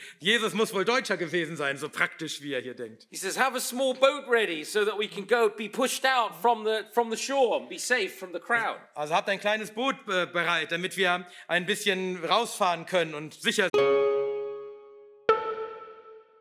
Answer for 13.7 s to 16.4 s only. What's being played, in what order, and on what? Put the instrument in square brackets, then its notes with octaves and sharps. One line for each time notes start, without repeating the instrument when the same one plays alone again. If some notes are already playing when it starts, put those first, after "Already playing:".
[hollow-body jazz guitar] G#4 C#5
[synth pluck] A4